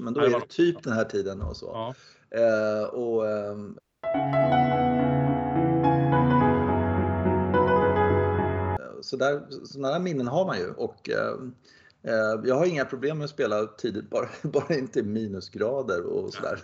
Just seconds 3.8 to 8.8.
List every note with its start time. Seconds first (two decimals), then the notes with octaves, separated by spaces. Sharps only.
4.03 E5
4.14 C#3 F#5
4.33 E5
4.42 E2
4.52 F#5
4.71 E2
4.99 C#3
5.27 C#3
5.55 E3
5.83 C#3 G#5
6.12 E2 B4
6.30 B4
6.40 F#2 G#4
6.68 F#2
6.98 F#3
7.25 F#3
7.54 F#3 B4
7.68 B4
7.76 G#4
7.81 F#2 B4
7.96 G#4
8.10 F#2
8.38 F#2